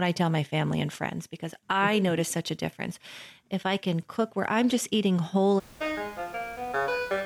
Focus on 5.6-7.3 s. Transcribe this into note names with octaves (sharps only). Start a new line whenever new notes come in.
D#4
G#3
F3
A#3
B3
C#3
B4
G3